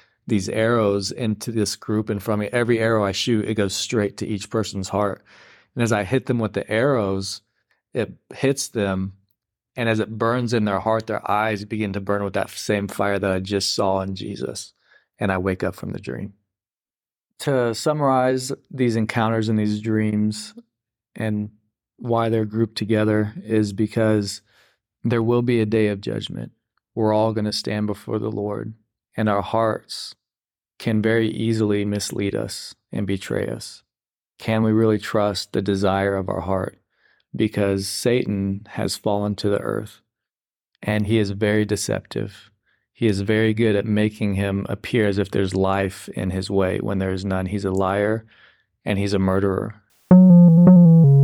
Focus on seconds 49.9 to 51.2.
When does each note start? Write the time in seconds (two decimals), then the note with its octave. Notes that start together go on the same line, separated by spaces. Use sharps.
50.11 F#3
50.30 F3
50.48 E3
50.57 F3
50.67 F#3
50.76 F3
50.85 E3
51.04 C#3